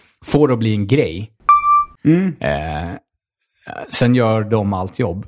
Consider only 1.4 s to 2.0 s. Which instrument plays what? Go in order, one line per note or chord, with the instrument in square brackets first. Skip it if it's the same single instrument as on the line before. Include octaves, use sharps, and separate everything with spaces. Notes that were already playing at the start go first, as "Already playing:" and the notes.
[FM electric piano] D6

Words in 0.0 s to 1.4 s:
få det att bli en grej.